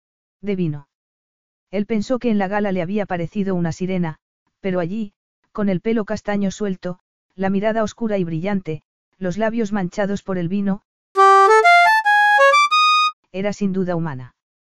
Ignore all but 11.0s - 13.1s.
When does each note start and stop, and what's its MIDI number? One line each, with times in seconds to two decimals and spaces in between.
11.17 11.46 67
11.48 11.59 69
11.64 11.85 77
11.86 11.99 81
12.05 12.37 80
12.39 12.50 73
12.52 12.65 86
12.72 13.07 87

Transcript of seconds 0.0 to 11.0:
De vino. Él pensó que en la gala le había parecido una sirena, pero allí, con el pelo castaño suelto, la mirada oscura y brillante, los labios manchados por el vino,